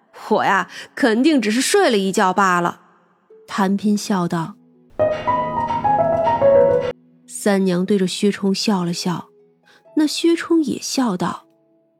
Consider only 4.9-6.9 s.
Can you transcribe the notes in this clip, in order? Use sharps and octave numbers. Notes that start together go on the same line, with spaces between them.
D#5
B5
A#5
A#5
G#5
E5
E5
A#5
C#5
B4
B4